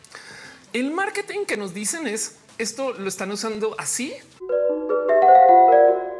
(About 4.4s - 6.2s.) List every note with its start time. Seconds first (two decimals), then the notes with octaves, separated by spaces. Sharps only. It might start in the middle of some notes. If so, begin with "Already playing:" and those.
Already playing: F#4
4.49 B4 D5
4.69 D#4
4.89 G#4 B4 D5
5.09 G4 E5
5.22 F#5
5.28 C5
5.35 F5
5.49 F4 F#5
5.68 A#4 D5
5.88 F#4